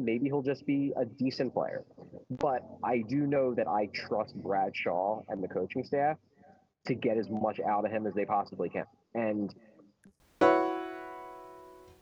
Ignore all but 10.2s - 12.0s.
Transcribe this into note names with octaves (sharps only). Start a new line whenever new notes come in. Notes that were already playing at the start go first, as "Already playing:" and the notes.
E4 F#4 B4 C#5 E5 F#5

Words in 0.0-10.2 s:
Maybe he'll just be a decent player. But I do know that I trust Brad Shaw and the coaching staff to get as much out of him as they possibly can. And